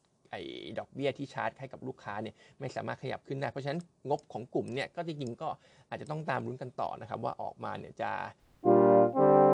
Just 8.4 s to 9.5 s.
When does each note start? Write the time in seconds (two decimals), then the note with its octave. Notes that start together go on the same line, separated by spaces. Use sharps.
8.64 A#2 G3 D4 F4
9.14 D3 G3 C4